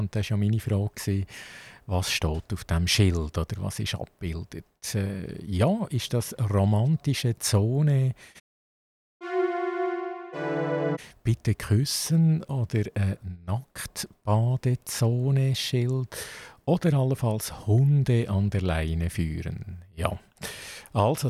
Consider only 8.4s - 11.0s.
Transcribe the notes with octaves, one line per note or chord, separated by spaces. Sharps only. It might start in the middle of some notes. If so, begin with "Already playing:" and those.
F4 F#4
D3 E3 B4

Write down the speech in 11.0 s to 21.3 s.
bitte küssen oder ein Nacktbadezone-Schild oder allenfalls Hunde an der Leine führen? Ja. Also,